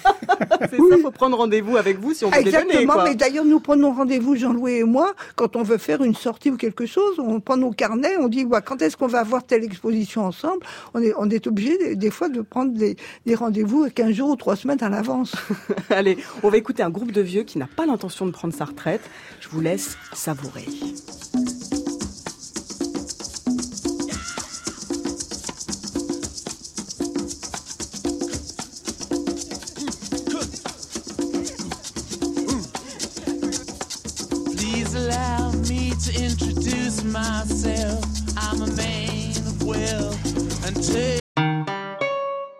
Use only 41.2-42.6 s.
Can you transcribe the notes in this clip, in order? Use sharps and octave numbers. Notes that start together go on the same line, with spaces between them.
D#3
G3
C#5